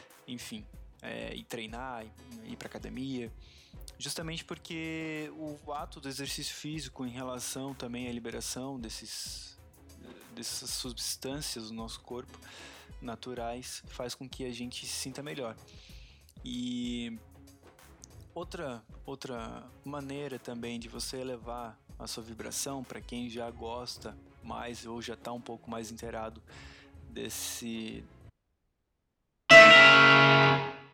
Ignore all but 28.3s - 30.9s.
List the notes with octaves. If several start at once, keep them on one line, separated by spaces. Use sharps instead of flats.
D#3 A3 E5
C#3 A#4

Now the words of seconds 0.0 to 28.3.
enfim, é, ir treinar, ir para academia, justamente porque o ato do exercício físico em relação também à liberação desses dessas substâncias do nosso corpo naturais faz com que a gente se sinta melhor. E outra outra maneira também de você elevar a sua vibração para quem já gosta mais ou já está um pouco mais inteirado desse